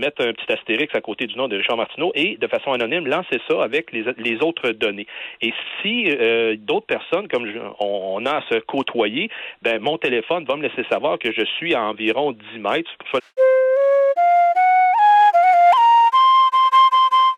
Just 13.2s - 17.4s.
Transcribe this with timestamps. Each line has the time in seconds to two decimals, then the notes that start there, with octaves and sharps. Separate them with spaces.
13.38 C5
13.76 C#5
14.17 F5
14.55 F#5
14.94 A#5
14.99 G#5
15.34 F5
15.43 F#5
15.53 F5
15.73 C6
15.77 A#5
16.13 C6
16.52 C6
16.72 C6
16.92 C6
17.11 C6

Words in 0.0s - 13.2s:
mettre un petit astérix à côté du nom de Richard Martineau et, de façon anonyme, lancer ça avec les, autres données. Et si euh, d'autres personnes, comme on, a à se côtoyer, ben mon téléphone va me laisser savoir que je suis à environ 10 mètres, pour faire